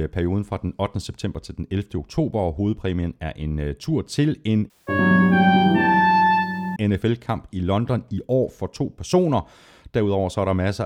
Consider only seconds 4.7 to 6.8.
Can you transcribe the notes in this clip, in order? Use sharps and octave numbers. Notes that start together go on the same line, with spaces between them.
G2 C#5
F#3
F#3
G3
F#3 G5
G3
F#3
E3
F#3 A5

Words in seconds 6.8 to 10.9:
NFL-kamp i London i år for to personer. Derudover så er der masser